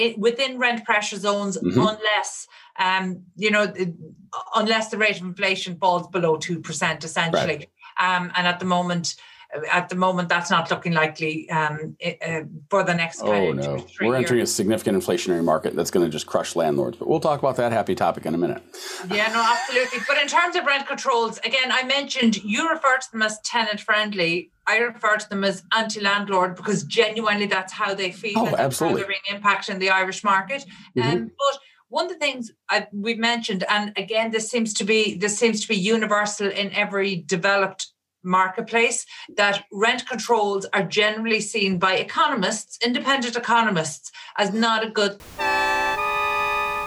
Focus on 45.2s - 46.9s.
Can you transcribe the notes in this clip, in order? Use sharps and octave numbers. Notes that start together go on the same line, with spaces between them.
C4 E4 G4 D5 A5
G#4 D5 A5 B5 D#6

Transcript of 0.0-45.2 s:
within rent pressure zones, mm-hmm. unless um, you know, unless the rate of inflation falls below two percent, essentially. Right. Um, and at the moment, at the moment, that's not looking likely um, uh, for the next. Oh no, we're entering a significant inflationary market that's going to just crush landlords. But we'll talk about that happy topic in a minute. Yeah, no, absolutely. But in terms of rent controls, again, I mentioned you refer to them as tenant friendly. I refer to them as anti-landlord because genuinely that's how they feel. Oh, absolutely. Having impact in the Irish market. Mm-hmm. Um, but one of the things I, we've mentioned, and again, this seems to be this seems to be universal in every developed marketplace, that rent controls are generally seen by economists, independent economists, as not a good